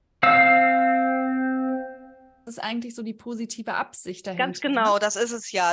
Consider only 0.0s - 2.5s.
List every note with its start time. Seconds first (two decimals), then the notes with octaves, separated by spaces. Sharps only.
0.23 C4 F5 E6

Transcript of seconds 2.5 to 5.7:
ist eigentlich so die positive Absicht dahinter. Ganz genau, ne? das ist es ja,